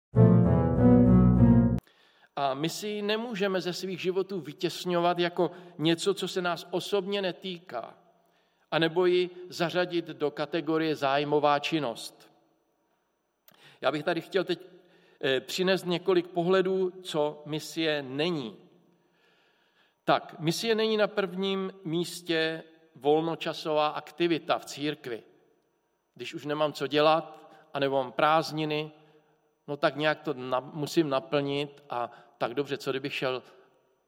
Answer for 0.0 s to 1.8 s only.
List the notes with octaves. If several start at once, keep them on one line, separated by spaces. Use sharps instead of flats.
B1 A#2 F3 A3
E2 C3 E3
A#1 A#2 F#3 B3
B1 A2 F#3
B1 A2 F3 A#3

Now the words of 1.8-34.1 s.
A my si nemůžeme ze svých životů vytěsňovat jako něco, co se nás osobně netýká, anebo ji zařadit do kategorie zájmová činnost. Já bych tady chtěl teď eh, přinést několik pohledů, co misie není. Tak, misie není na prvním místě volnočasová aktivita v církvi. Když už nemám co dělat, anebo mám prázdniny, no tak nějak to na, musím naplnit a tak dobře, co kdybych šel